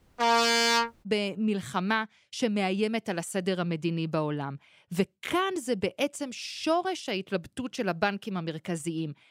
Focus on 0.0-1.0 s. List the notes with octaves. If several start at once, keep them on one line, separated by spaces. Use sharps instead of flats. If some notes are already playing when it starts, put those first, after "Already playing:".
A#3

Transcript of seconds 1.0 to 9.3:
במלחמה שמאיימת על הסדר המדיני בעולם. וכאן זה בעצם שורש ההתלבטות של הבנקים המרכזיים.